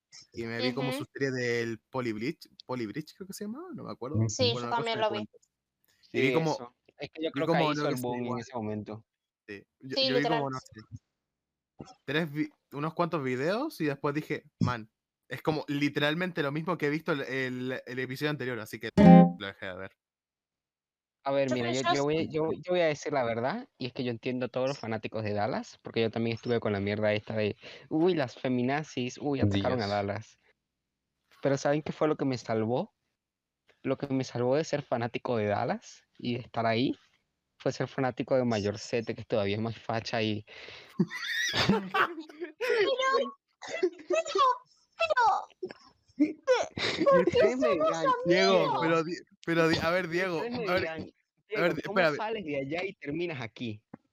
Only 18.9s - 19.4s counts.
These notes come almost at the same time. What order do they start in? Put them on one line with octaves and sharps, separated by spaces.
G#3 D4 F3 C4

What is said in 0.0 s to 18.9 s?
Y me vi como su serie del Polybridge, Polybridge creo que se llamaba, no me acuerdo. Sí, yo también lo vi. Y vi como- eso. Es que yo creo que hizo el se boom en ese momento. Sí, Yo, Sí, yo vi como, no sé, tres unos cuantos videos y después dije, man, es como literalmente lo mismo que he visto el, el- el episodio anterior, así que